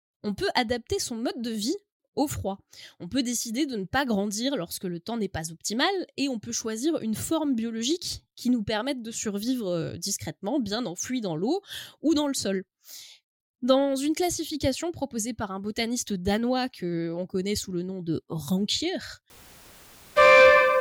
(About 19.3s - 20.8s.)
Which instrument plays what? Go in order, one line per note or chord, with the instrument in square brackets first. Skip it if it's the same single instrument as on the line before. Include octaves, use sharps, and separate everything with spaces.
[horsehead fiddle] C5 [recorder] D5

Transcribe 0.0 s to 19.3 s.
on peut adapter son mode de vie au froid. On peut décider de ne pas grandir lorsque le temps n'est pas optimal et on peut choisir une forme biologique qui nous permette de survivre euh, discrètement, bien enfouis dans l'eau ou dans le sol. Dans une classification proposée par un botaniste danois que on connaît sous le nom de Rankier